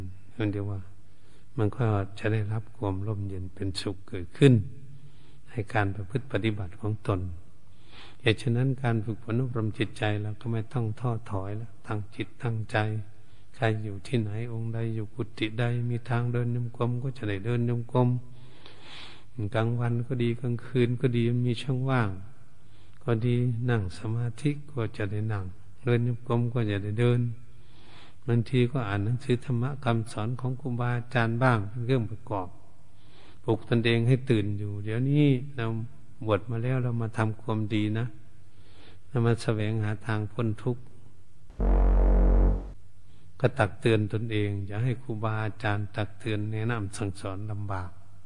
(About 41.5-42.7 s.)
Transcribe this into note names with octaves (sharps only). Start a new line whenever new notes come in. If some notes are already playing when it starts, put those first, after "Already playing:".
F#1